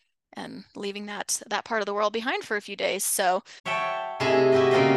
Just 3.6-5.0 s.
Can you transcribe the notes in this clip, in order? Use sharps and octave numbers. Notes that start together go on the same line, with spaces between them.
C#5 E5 F#5 G5 A5
C3 A3 E4 G#4 D#5
E4 F#4 G4 B4 D#5
C#3 A#3 C4 F4 C5 D#5